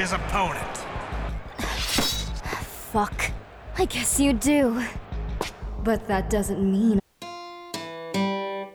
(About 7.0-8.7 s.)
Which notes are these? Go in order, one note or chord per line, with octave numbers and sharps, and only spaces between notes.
F4
E3
G3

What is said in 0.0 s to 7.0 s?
his opponent. Fuck. I guess you do. But that doesn't mean